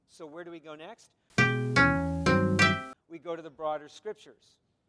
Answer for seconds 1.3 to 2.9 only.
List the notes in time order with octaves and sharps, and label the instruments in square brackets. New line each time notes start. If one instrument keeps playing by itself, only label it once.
[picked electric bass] B2 G#3 [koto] G4
[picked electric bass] D#2 B2 E3 [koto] C#4
[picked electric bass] E2
[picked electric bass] G2 D#3 F#3 [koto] C4
[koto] G4 E5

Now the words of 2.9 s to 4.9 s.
We go to the broader scriptures.